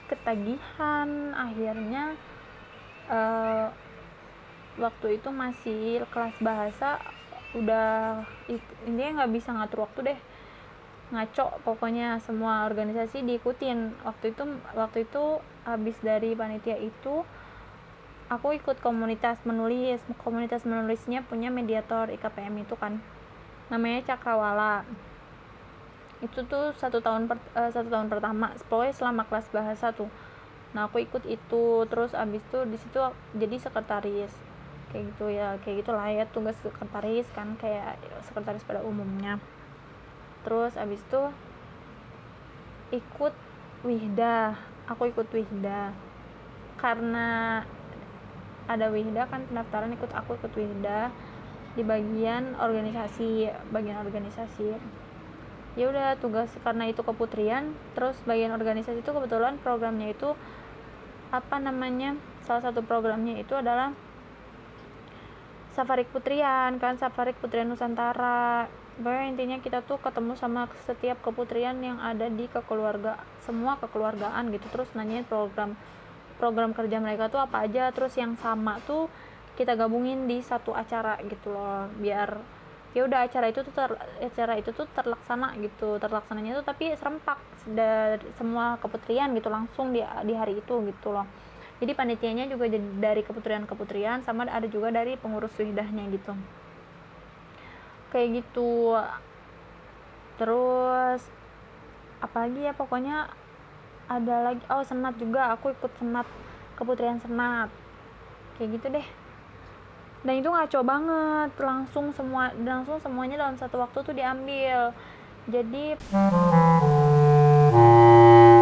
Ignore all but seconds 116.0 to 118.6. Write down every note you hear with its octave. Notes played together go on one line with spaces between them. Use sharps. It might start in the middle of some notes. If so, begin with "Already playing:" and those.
G3
F3
E3
D3
A#2